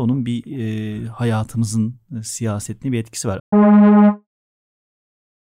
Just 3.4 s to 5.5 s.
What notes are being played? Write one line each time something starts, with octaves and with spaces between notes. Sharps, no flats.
G#3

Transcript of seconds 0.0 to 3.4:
Onun bir e, hayatımızın e, siyasetine bir etkisi var.